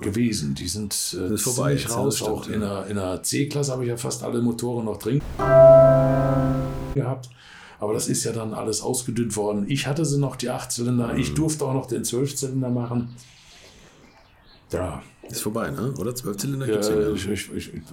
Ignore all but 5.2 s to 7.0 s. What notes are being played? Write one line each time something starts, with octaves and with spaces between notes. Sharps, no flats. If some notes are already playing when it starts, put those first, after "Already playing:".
C#3 C4 E4 G4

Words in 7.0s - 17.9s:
gehabt. Aber das ist ja dann alles ausgedünnt worden. Ich hatte sie noch, die Achtzylinder. Mhm. Ich durfte auch noch den Zwölfzylinder machen. Ja. Ist vorbei, ne? oder? Zwölfzylinder gibt es ja. Ich, ich, ich,